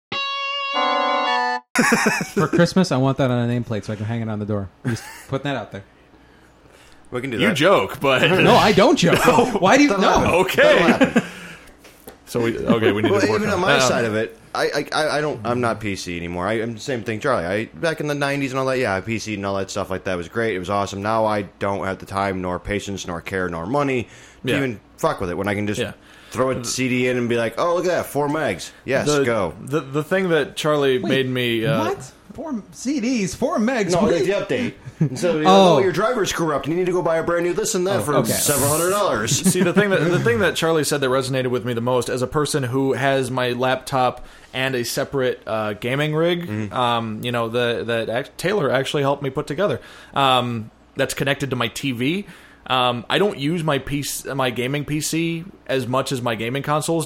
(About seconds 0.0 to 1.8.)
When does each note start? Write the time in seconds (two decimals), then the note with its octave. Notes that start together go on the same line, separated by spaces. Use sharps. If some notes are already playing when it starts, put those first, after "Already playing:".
0.13 C#5
0.74 B3 C4 D4
1.26 B3 A5 B5